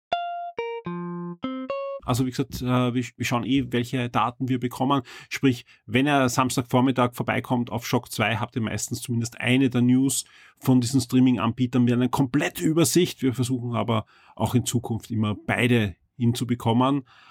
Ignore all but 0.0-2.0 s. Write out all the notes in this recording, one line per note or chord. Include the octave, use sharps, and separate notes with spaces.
F5
A#4
F3
C4
C#5